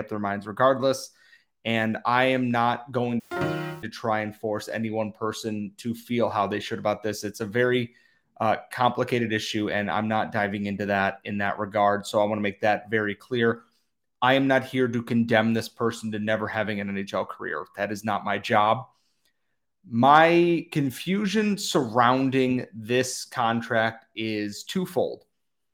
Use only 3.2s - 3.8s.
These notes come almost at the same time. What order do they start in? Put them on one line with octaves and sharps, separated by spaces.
F4 F#3 D#3